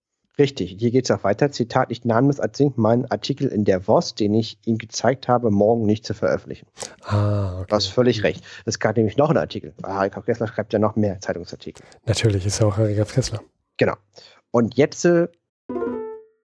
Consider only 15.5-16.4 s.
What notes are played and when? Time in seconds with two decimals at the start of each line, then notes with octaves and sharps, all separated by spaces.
15.69 B3
15.75 F4
15.81 A#4
15.86 B3
15.92 A4